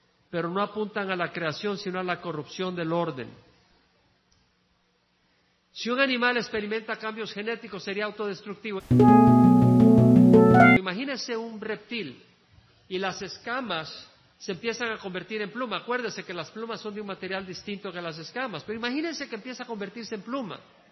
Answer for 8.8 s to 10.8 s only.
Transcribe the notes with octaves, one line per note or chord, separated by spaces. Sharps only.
B2
G#4
A3
B2
F#3
B2
A3
B2
F#3
A3 A4
B2 F#5
F5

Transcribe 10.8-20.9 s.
Imagínese un reptil y las escamas se empiezan a convertir en pluma. Acuérdese que las plumas son de un material distinto que las escamas, pero imagínese que empieza a convertirse en pluma